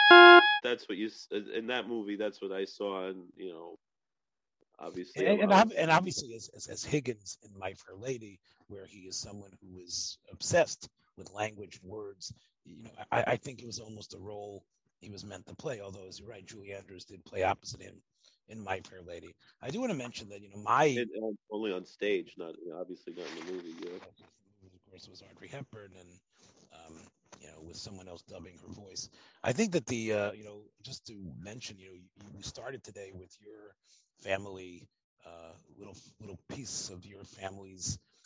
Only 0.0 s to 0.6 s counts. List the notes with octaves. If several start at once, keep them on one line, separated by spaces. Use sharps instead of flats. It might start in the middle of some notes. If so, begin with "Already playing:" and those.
Already playing: G#5
F4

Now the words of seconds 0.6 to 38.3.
That's what you in that movie. That's what I saw, and you know, obviously, and, and, and obviously as, as, as Higgins in My Fair Lady, where he is someone who is obsessed with language and words, you know, I, I think it was almost a role he was meant to play. Although, as you're right, Julie Andrews did play opposite him in My Fair Lady. I do want to mention that you know my of- and- and only on stage, not you know, obviously not in the movie. Yeah. of course was Audrey Hepburn and um, you know with someone else dubbing her voice. I think that the uh, you know just to mention you know you, you started today with your family uh, little little piece of your family's